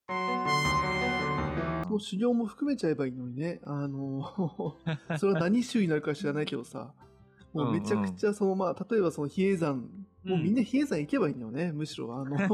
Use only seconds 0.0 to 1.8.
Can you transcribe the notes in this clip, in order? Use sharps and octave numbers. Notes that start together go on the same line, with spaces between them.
F#3 C6
B3
D3 C6
D#2
F#3 C6
B3
D3
D#2
E3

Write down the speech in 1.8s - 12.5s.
その修行も含めちゃえばいいのにね。あの、それは何宗になるか知らないけどさ、もうめちゃくちゃその、まあ、例えばその比叡山、もうみんな比叡山行けばいいんだよね。むしろ、あの、